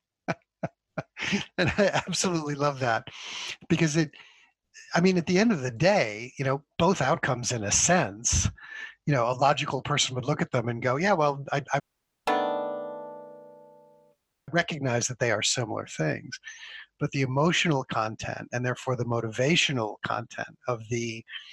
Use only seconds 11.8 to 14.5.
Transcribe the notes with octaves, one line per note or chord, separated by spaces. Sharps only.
D#3 A3 B3 D4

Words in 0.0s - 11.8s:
and I absolutely love that because it I mean, at the end of the day, you know, both outcomes in a sense, you know, a logical person would look at them and go, yeah, well, I, I